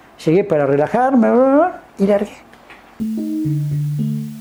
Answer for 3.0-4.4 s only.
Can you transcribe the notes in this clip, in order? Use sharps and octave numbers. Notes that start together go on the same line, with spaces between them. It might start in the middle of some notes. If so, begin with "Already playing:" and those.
Already playing: A3
D#4
D3
D3
A3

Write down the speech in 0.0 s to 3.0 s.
llegué, para relajarme uh, y largué.